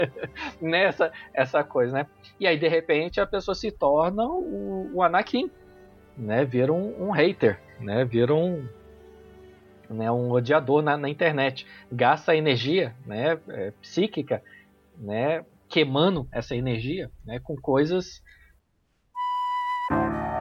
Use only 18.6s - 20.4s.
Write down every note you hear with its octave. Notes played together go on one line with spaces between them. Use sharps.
B5
A1 D2 C5
D#5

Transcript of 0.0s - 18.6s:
Nessa né? essa coisa, né? E aí, de repente, a pessoa se torna o, o Anakin, né? Vira um, um hater, né? Vira um, né? um odiador na, na internet. Gasta energia né? É, psíquica, né? Queimando essa energia né, com coisas